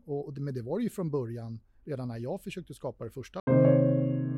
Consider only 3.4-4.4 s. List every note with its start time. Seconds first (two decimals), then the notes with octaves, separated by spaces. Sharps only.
3.47 C3 D#3 C5
3.65 C#5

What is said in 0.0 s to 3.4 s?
Och, och, men det var ju från början, redan när jag försökte skapa det första